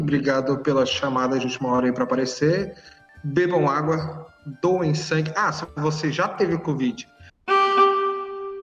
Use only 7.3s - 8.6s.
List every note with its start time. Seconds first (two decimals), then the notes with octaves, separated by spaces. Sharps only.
7.48 G4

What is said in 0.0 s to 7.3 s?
Obrigado pela chamada de última hora aí para aparecer. Bebam água, doem sangue. Ah, se você já teve Covid